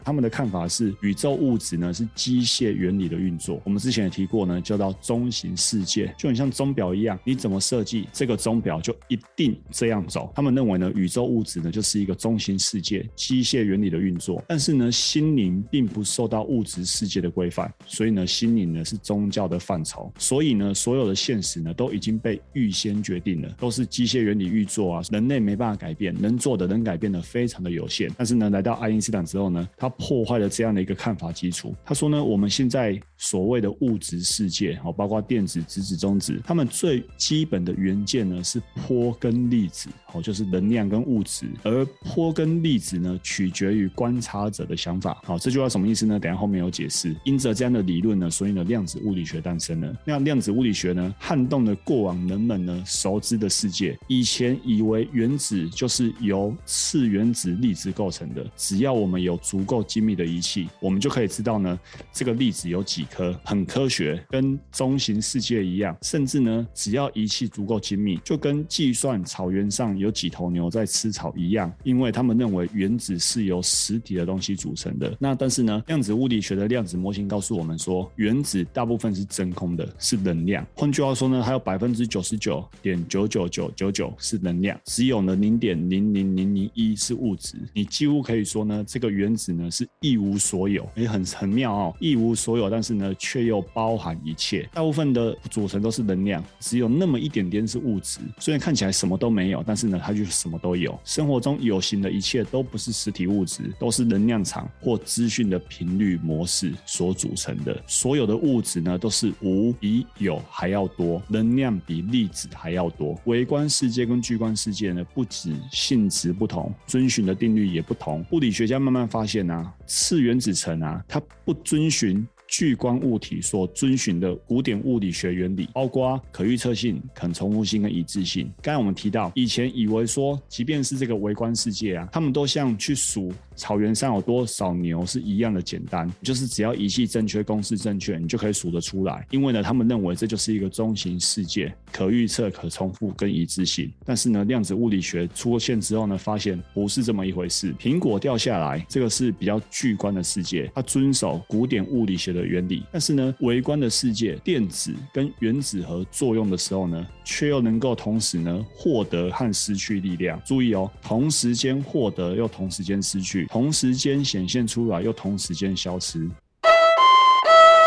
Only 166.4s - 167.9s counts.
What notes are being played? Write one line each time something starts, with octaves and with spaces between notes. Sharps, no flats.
E5
C6
E5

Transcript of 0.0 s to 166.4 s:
他们的看法是宇宙物质呢是机械原理的运作。我们之前也提过呢，叫到中型世界，就很像钟表一样，你怎么设计这个钟表就一定这样走。他们认为呢，宇宙物质就是一个中型世界，机械原理的运作。但是呢，心灵并不受到物质世界的规范，所以呢，心灵呢是宗教的范畴。所以呢，所有的现实呢都已经被预先决定了，都是机械原理运作啊，人类没办法改变，能做的、能改变的非常的有限。但是呢，来到爱因斯坦之后呢，他破坏了这样的一个看法基础。他说呢，我们现在所谓的物质世界，哦，包括电子、质子、中子，它们最基本的元件呢是波跟粒子，哦，就是能量跟物质。而波跟粒子呢，取决于观察者的想法。好，这句话什么意思呢？等下后面有解释。因着这样的理论呢，所以呢，量子物理学诞生了。那量子物理学呢，撼动了过往人们呢熟知的世界。以前以为原子就是由次原子粒子构成的，只要我们有足够精密的仪器，我们就可以知道呢，这个粒子有几颗，很科学，跟中型世界一样。甚至呢，只要仪器足够精密，就跟计算草原上有几头牛在吃草一一样。因为他们认为原子是由实体的东西组成的。那但是呢，量子物理学的量子模型告诉我们说，原子大部分是真空的，是能量。换句话说呢，还有百分之九十九点九九九九九是能量，只有呢零点零零零零一是物质。你几乎可以说呢，这个原子呢是一无所有，也很很妙哦，一无所有，但是呢却又包含一切。大部分的组成都是能量，只有那么一点点是物质。虽然看起来什么都没有，但是呢它就什么都有。生活中有形的一切都不是实体物质，都是能量场或资讯的频率模式所组成的。所有的物质呢都是无比有还要多，能量比粒子还要多。微观世界跟巨观世界呢不止性质不同，遵循的定律也不同。物理学家慢慢发现啊，次原子层啊，它不遵循。聚光物体所遵循的古典物理学原理，包括可预测性、可重复性跟一致性。刚才我们提到，以前以为说，即便是这个微观世界啊，他们都像去数草原上有多少牛是一样的简单，就是只要仪器正确、公式正确，你就可以数得出来。因为呢，他们认为这就是一个中型世界，可预测、可重复跟一致性。但是呢，量子物理学出现之后呢，发现不是这么一回事。苹果掉下来，这个是比较巨观的世界，它遵守古典物理学的原理。但是呢，微观的世界，电子跟原子核作用的时候呢，却又能够同时呢获得和失去力量。注意哦，同时间获得又同时间失去，同时间显现出来又同时间消失。